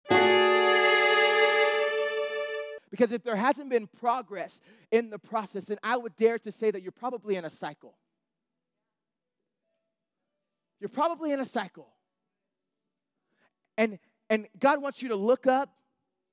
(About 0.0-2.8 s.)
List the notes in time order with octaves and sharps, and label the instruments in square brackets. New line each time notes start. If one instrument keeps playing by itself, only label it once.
[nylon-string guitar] A3 F#4 [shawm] G#4 [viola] A4 D5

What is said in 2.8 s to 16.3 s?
Because if there hasn't been progress in the process, then I would dare to say that you're probably in a cycle. You're probably in a cycle. And, and God wants you to look up